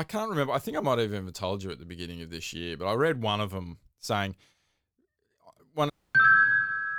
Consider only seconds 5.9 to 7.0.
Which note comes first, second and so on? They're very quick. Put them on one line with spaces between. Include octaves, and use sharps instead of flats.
G6 E6 G#6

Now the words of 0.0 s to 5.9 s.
can't remember. I think I might have even told you at the beginning of this year, but I read one of them saying one